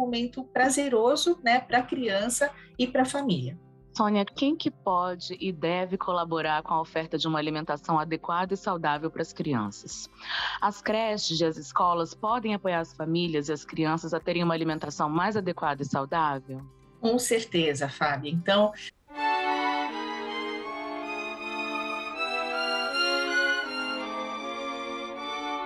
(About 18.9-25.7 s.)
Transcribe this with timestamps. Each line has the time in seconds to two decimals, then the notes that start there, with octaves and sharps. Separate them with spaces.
19.14 D4 F#4 A4 A5
19.52 B5
19.90 A#3 D#4 G#4 B5
20.28 C6
20.65 A3 D4 F4 G#4 C#6
21.03 D#6
21.41 A3 D4 F4 A4 D#6
22.17 B3 E4 G4 E6
22.54 F6
22.92 C#4 F4 G#4 F6
23.29 F#6
23.67 A3 C4 D#4 G#4 F6
24.05 D6
24.43 A#3 C#4 F4
25.18 D4 F#4 A4 D6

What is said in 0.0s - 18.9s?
momento prazeroso, né, para a criança e para a família. Sônia, quem que pode e deve colaborar com a oferta de uma alimentação adequada e saudável para as crianças? As creches e as escolas podem apoiar as famílias e as crianças a terem uma alimentação mais adequada e saudável? Com certeza, Fábio. Então,